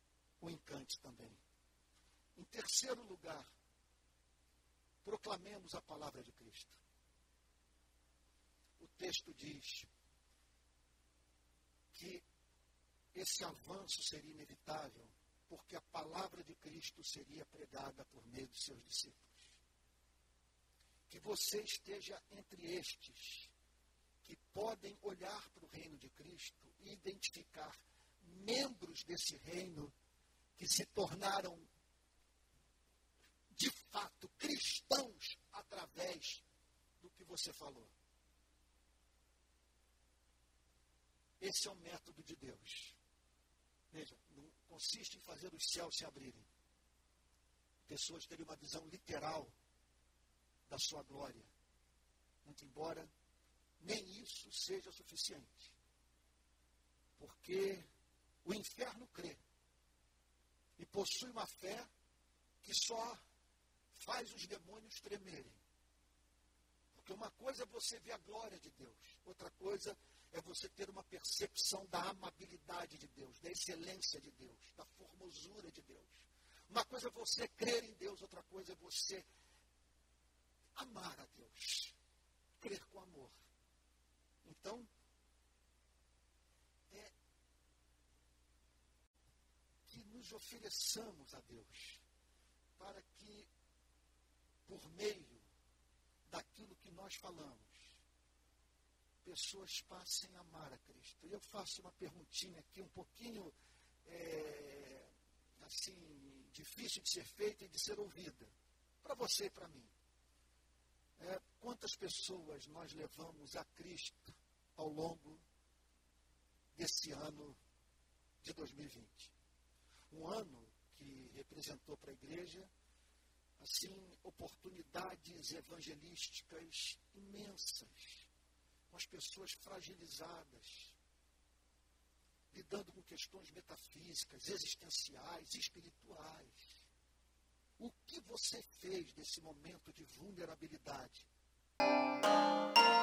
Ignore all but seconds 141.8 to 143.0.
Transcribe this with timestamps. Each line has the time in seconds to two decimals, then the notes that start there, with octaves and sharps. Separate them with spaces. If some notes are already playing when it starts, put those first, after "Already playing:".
Already playing: C3 G3 D4 G#5
142.23 F3 G#3 D4
142.76 F3 A#3 F4 A#5